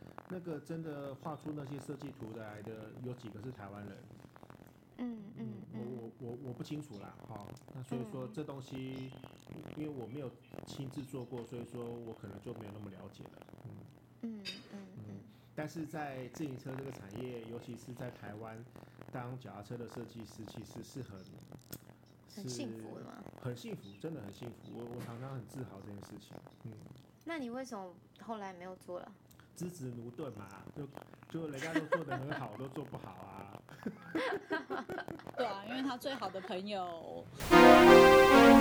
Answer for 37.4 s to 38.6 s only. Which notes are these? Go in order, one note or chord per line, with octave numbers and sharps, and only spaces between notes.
F3 B3 D#4 F4
G4 C5
A#3 C#4